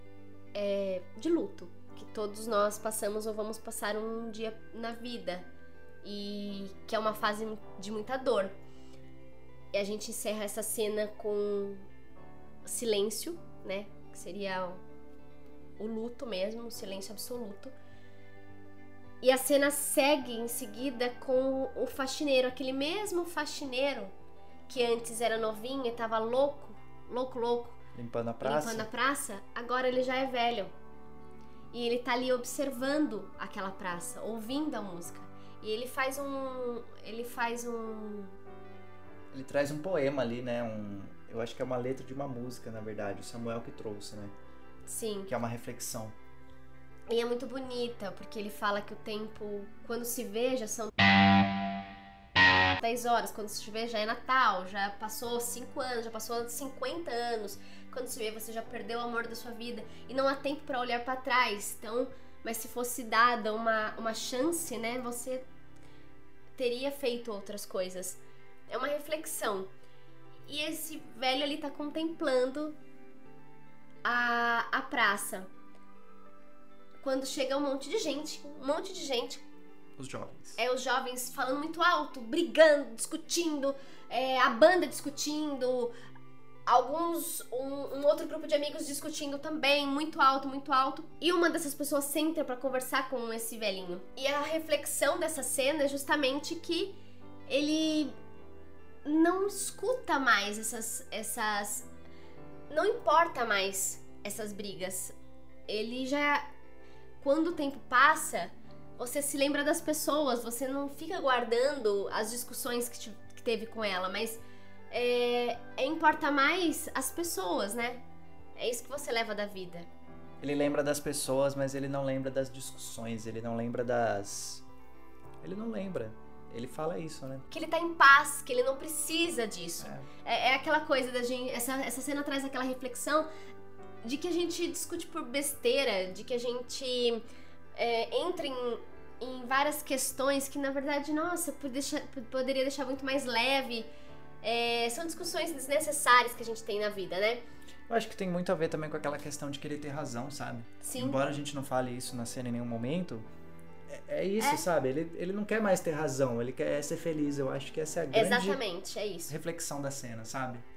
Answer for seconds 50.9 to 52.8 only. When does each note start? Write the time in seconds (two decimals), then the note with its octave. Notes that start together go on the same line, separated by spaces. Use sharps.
50.99 G2
52.36 F#2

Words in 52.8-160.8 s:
10 horas, quando se vê, já é Natal, já passou 5 anos, já passou 50 anos. Quando se vê, você já perdeu o amor da sua vida e não há tempo para olhar para trás. Então, mas se fosse dada uma, uma chance, né, você teria feito outras coisas. É uma reflexão. E esse velho ali tá contemplando a, a praça. Quando chega um monte de gente, um monte de gente. Os jovens. É, os jovens falando muito alto, brigando, discutindo, é, a banda discutindo, alguns um, um, outro grupo de amigos discutindo também muito alto, muito alto. E uma dessas pessoas senta para conversar com esse velhinho. E a reflexão dessa cena é justamente que ele não escuta mais essas essas não importa mais essas brigas. Ele já quando o tempo passa, você se lembra das pessoas, você não fica guardando as discussões que, te, que teve com ela, mas é, é, importa mais as pessoas, né? É isso que você leva da vida. Ele lembra das pessoas, mas ele não lembra das discussões, ele não lembra das. Ele não lembra. Ele fala isso, né? Que ele tá em paz, que ele não precisa disso. É, é, é aquela coisa da gente. Essa, essa cena traz aquela reflexão de que a gente discute por besteira, de que a gente é, entra em, em várias questões que, na verdade, nossa, poderia deixar muito mais leve. É, são discussões desnecessárias que a gente tem na vida, né? Eu acho que tem muito a ver também com aquela questão de querer ter razão, sabe? Sim. Embora a gente não fale isso na cena em nenhum momento, é, é isso, é. sabe? Ele, ele não quer mais ter razão, ele quer ser feliz. Eu acho que essa é a grande Exatamente, é isso. reflexão da cena, sabe?